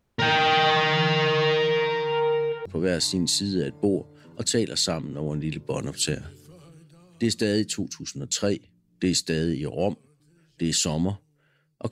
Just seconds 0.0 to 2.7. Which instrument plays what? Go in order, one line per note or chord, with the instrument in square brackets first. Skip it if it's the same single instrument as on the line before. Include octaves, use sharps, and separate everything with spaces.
[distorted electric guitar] A#4 G5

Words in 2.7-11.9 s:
på hver sin side af et bord og taler sammen over en lille båndoptager. Det er stadig 2003, det er stadig i Rom, det er sommer, og